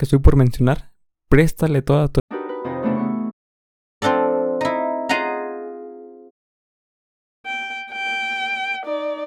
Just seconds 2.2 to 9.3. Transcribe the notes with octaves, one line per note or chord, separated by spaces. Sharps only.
D4 D#4 F#4 G4 A#4 B4
B4
F2 C3 D#3 D#4 F4 D#5
C#3 E3 A3 B3 D4 E4
B3 C#6
F3 C4 D4 A4 D5
D#4 E4
F4 G#4 D#5 F5 F#5 A#5
G5
G5
D#4 D5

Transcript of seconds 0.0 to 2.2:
que estoy por mencionar, Préstale toda tu